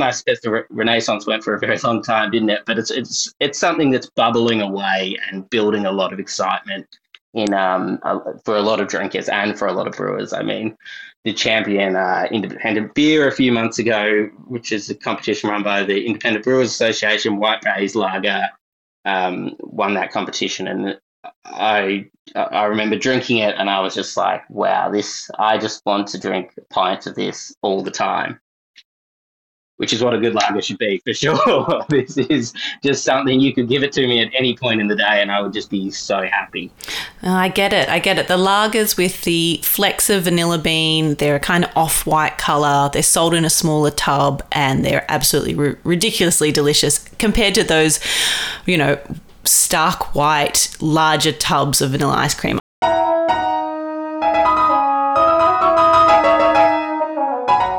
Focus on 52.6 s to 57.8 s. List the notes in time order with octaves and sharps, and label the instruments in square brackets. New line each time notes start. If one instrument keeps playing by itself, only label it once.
[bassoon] E4 [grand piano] F#5 A#5
[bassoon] E4
[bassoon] D#4 [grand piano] F#5 A#5
[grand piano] E5 G#5
E5 G#5
B5 D#6
B5 D#6
[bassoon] C#4
[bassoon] E4 [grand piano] D#6
[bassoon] E4 [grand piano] E6
[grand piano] B5 D#6
[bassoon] F#4
[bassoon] E4 [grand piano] C#6 E6
[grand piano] B5 D#6
B5 D#6
[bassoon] E4
[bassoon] D#4 [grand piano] E5 G#5
[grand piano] C#5 E5
C#5 E5
E5 G#5
[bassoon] D#4
C#4
C#4
B3
[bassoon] F#3 [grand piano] G#5 B5
[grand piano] F#5 A#5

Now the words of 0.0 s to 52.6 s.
I suppose the re- renaissance went for a very long time, didn't it? But it's it's it's something that's bubbling away and building a lot of excitement in um for a lot of drinkers and for a lot of brewers. I mean, the champion uh, independent beer a few months ago, which is a competition run by the Independent Brewers Association. White Bay's Lager um, won that competition, and I I remember drinking it, and I was just like, "Wow, this! I just want to drink pints of this all the time." which is what a good lager should be for sure. this is just something you could give it to me at any point in the day, and I would just be so happy. Uh, I get it. I get it. The lagers with the flecks of vanilla bean, they're a kind of off white color. They're sold in a smaller tub, and they're absolutely r- ridiculously delicious compared to those, you know, stark white, larger tubs of vanilla ice cream.